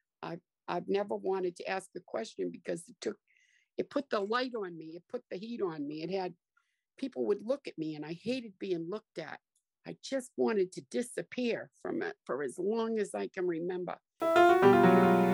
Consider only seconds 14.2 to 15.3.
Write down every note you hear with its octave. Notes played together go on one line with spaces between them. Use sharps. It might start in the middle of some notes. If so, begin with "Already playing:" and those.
E4
F4
F#4
B2 G3 G4
F4
F#3 F#4
G#3
F4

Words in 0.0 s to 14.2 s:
I've, I've never wanted to ask a question because it took, it put the light on me, it put the heat on me. It had people would look at me and I hated being looked at. I just wanted to disappear from it for as long as I can remember.